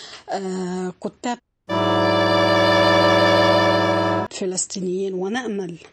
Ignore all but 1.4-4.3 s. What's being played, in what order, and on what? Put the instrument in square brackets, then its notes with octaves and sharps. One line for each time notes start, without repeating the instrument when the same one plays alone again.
[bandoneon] G#2 F#3 E4 [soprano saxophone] D5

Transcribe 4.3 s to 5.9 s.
فلسطينيين ونأمل